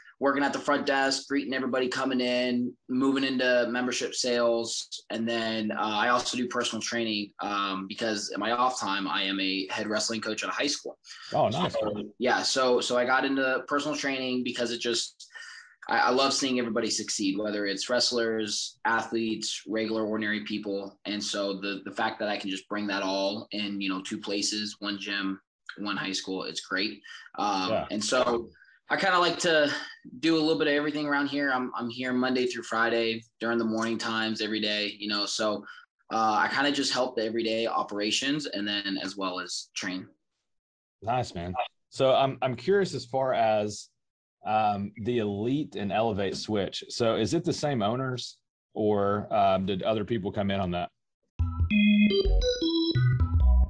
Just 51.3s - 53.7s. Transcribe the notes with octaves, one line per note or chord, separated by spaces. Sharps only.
E2
G#3
G4
F#1
B4
E4
B2
E2
B1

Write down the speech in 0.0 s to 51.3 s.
working at the front desk, greeting everybody coming in, moving into membership sales, and then uh, I also do personal training um, because in my off time I am a head wrestling coach at a high school. Oh, nice. So, yeah, so so I got into personal training because it just I, I love seeing everybody succeed, whether it's wrestlers, athletes, regular ordinary people, and so the the fact that I can just bring that all in you know two places, one gym, one high school, it's great. Um, Yeah. And so I kind of like to do a little bit of everything around here. I'm I'm here Monday through Friday during the morning times every day, you know. So uh, I kind of just help the everyday operations and then as well as train. Nice, man. So I'm I'm curious as far as um, the elite and elevate switch. So is it the same owners, or um, did other people come in on that?